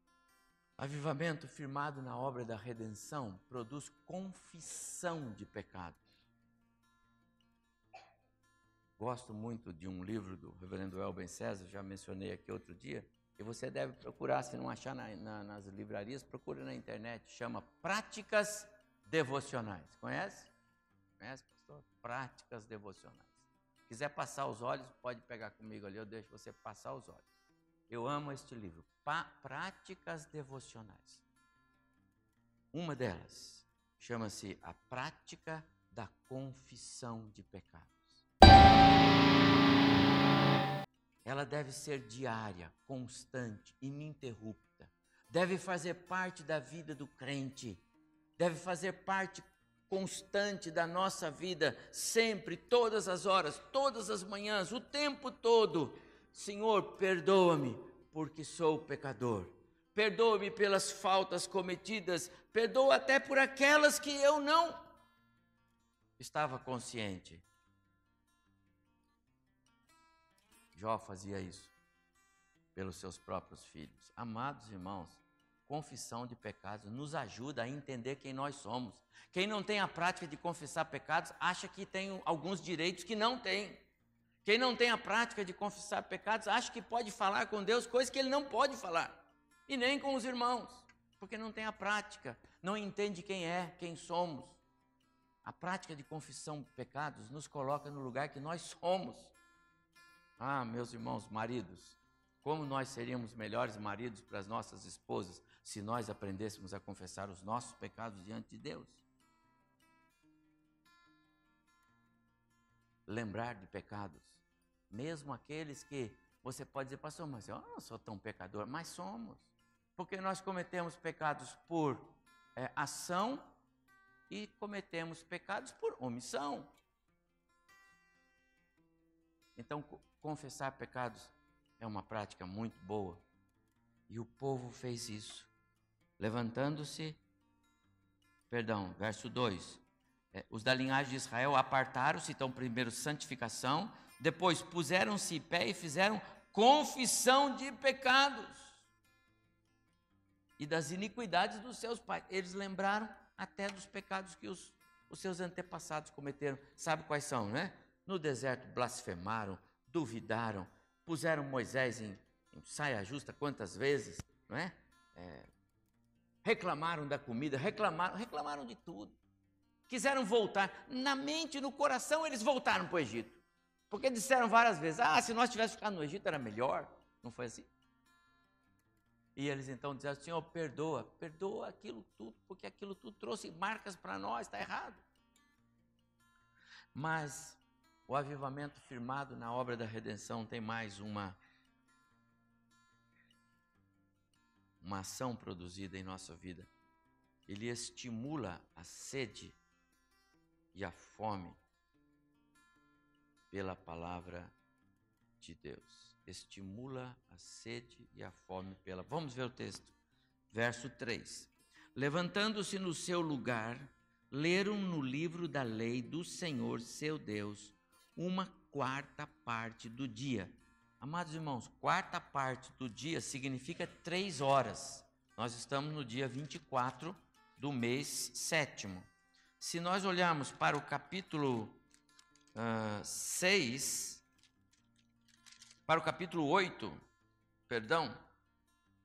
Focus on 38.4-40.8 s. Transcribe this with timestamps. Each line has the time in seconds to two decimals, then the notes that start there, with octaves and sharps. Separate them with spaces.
38.42 E2 A2 C#3 G3 G5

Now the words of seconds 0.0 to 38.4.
Avivamento firmado na obra da redenção produz confissão de pecados. Gosto muito de um livro do reverendo Elben César, já mencionei aqui outro dia, que você deve procurar, se não achar na, na, nas livrarias, procure na internet, chama Práticas Devocionais. Conhece? Conhece, pastor? Práticas Devocionais. Quiser passar os olhos, pode pegar comigo ali, eu deixo você passar os olhos. Eu amo este livro, Práticas Devocionais. Uma delas chama-se A Prática da Confissão de Pecados